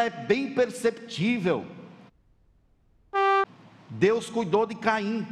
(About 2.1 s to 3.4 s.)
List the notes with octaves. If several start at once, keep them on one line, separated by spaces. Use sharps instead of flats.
G4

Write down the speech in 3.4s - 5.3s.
Deus cuidou de Caim,